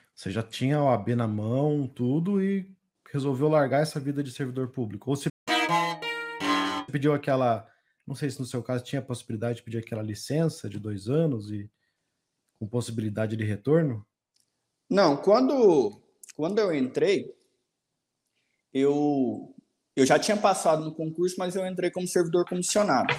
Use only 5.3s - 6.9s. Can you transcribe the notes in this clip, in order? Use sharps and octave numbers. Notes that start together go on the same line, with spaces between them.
A#3 D#4 E4
E3
A#4
F#2 A2